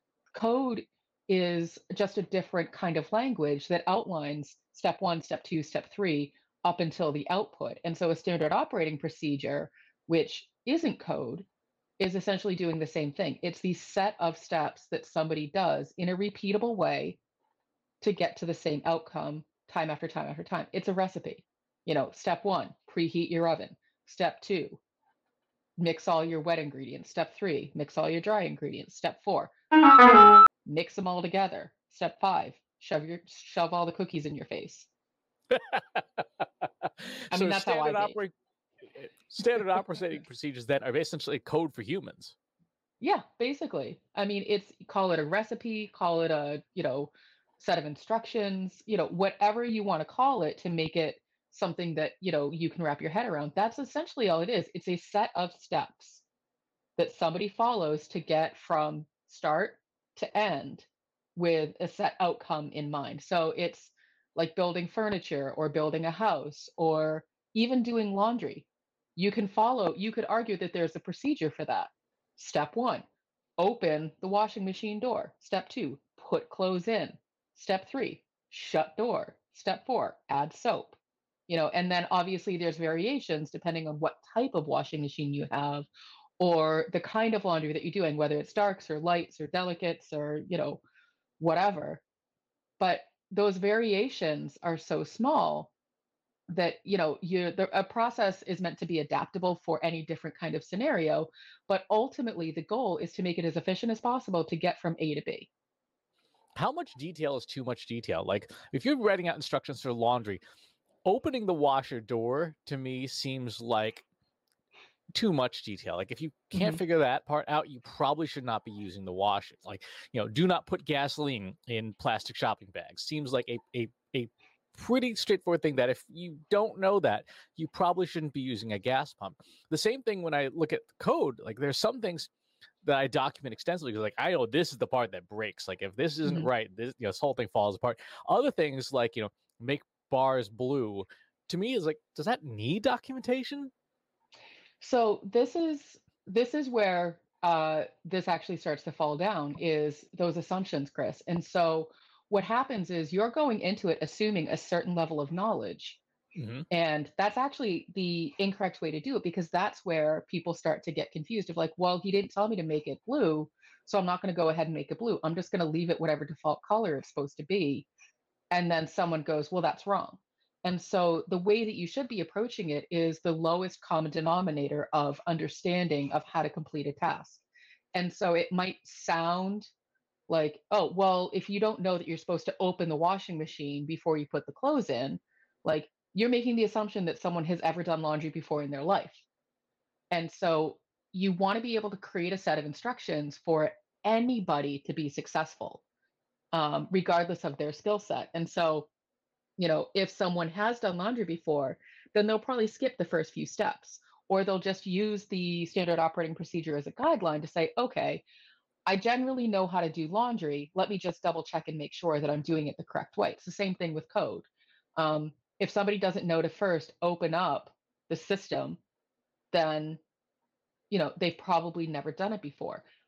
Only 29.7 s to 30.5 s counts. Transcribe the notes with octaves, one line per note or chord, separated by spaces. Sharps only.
D#4
C#4 E6
B3 D#6
A#3
G#3 E6
E6